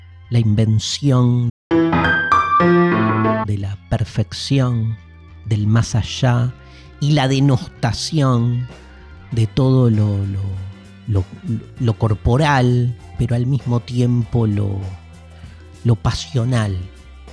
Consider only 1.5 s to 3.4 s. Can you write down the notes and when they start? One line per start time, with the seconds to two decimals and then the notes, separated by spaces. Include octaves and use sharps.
1.71 E3
1.92 E2
2.04 G6
2.32 D6
2.60 F3
2.92 A2
3.09 A2
3.24 A3